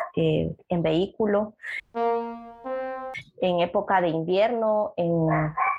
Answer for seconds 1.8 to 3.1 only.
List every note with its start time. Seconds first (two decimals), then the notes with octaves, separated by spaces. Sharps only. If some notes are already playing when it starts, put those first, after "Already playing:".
1.95 A#3
2.65 C4